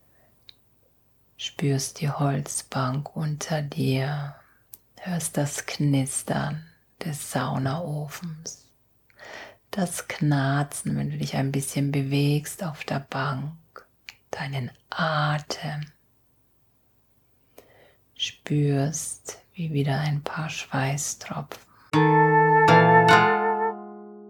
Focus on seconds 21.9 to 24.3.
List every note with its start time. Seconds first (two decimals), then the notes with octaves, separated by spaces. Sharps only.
21.93 D#3 A4 A5
22.68 A#2 E3 F5
23.08 G#3 F4 F#5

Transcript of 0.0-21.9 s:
spürst die Holzbank unter dir, hörst das Knistern des Saunaofens das Knarzen, wenn du dich ein bisschen bewegst auf der Bank, deinen Atem. Spürst, wie wieder ein paar Schweißtropfen